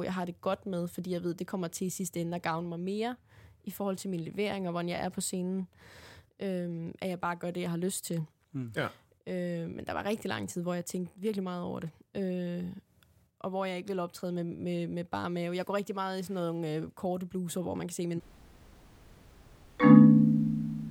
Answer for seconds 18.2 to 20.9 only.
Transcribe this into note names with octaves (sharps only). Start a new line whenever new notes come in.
D#3 A3 B3 C#4 D4 B4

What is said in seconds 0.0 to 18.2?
Jeg har det godt med, fordi jeg ved, det kommer til i sidste ende at gavne mig mere i forhold til min levering, og hvordan jeg er på scenen. Øhm, at jeg bare gør det, jeg har lyst til. Ja. Øh, men der var rigtig lang tid, hvor jeg tænkte virkelig meget over det. Øh, og hvor jeg ikke ville optræde med, med, med bare mave. Jeg går rigtig meget i sådan nogle øh, korte bluser, hvor man kan se min